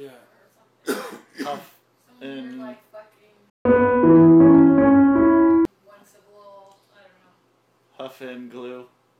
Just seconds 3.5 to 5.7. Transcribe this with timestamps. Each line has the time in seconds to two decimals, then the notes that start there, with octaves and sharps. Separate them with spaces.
3.65 B3
4.03 E3
4.40 C#4
4.78 C#4
5.15 E4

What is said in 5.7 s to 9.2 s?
one syllable. I don't huff and glue,